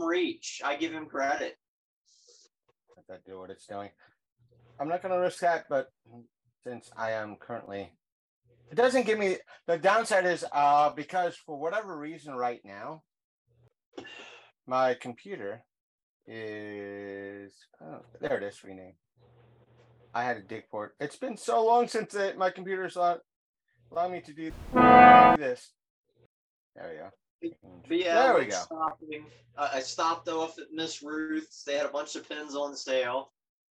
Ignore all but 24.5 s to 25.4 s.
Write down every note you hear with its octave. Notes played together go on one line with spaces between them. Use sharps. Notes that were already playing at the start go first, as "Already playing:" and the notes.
A2 D#3 F3 B3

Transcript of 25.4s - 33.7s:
this. There we go. But yeah, There we go. Stopping, uh, I stopped off at Miss Ruth's. They had a bunch of pins on sale.